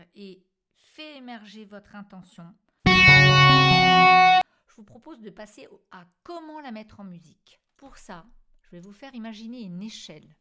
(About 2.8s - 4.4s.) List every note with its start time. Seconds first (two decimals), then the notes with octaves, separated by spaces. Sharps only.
2.86 F#3 F#4
3.07 C#3
3.29 C#3
3.49 C4
3.71 F3